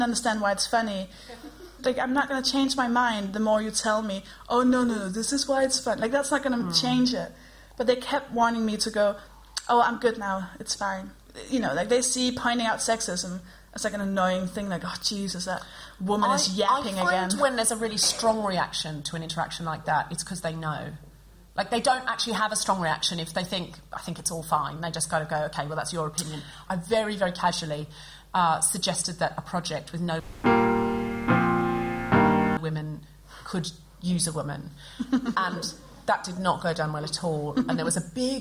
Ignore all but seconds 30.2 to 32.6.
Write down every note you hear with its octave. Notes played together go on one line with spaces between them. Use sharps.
A#2 G3 A#3
A#2 F3 C4
G2 D#3 A#3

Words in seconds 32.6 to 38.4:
women could use a woman, and that did not go down well at all. And there was a big